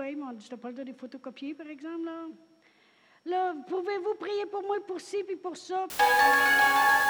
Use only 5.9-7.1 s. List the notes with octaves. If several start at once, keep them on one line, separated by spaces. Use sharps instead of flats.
B3 G#5
C#4 A5
G#5
G#4
F#5
C#4 G#5
A5
G#4
G#5